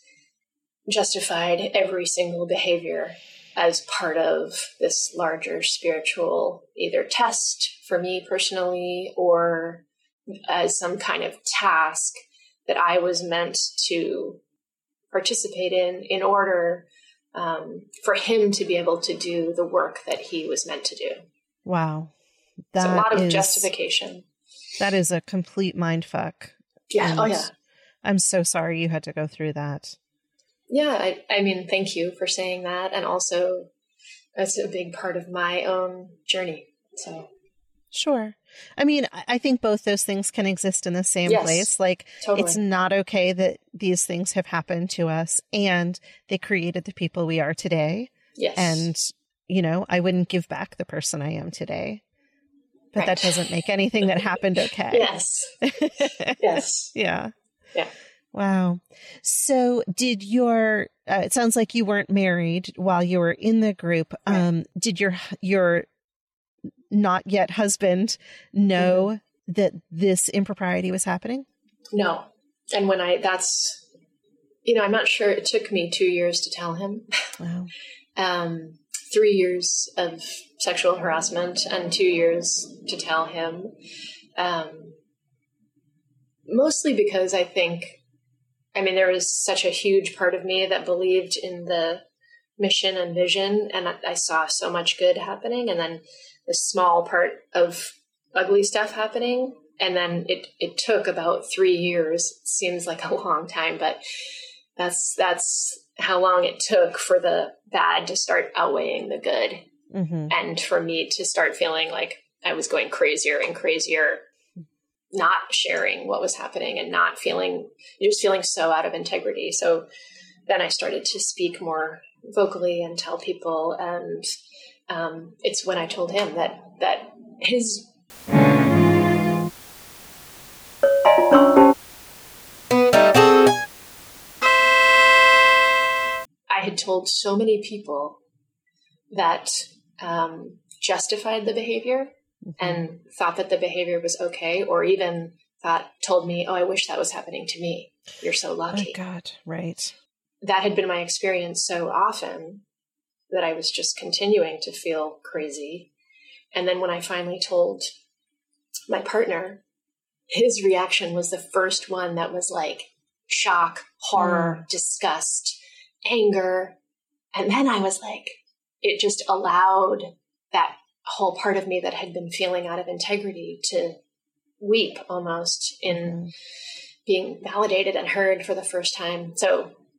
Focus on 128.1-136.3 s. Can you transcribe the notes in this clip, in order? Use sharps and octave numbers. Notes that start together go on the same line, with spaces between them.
B2 D3 G#3 A3 C#4 F4
G#2 E3 F4
C#5
D5 D#5 F5 G#5 A#5 C6
F4
C#4 D4 C#5 C6 C#6 E6
C#4 G4 C5 A5 B5
B3
G3 A3 D#4
C4 F#4 G#4 A4
G#5
C5 E5